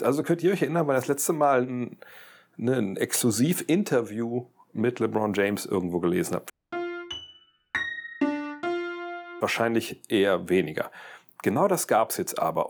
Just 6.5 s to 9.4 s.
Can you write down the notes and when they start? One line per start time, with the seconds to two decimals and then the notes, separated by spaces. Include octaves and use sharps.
6.72 F4
7.11 F#7
7.75 A#6
8.21 D4
8.63 F4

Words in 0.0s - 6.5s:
Also könnt ihr euch erinnern, weil das letzte Mal ein, ein Exklusiv-Interview mit LeBron James irgendwo gelesen habt.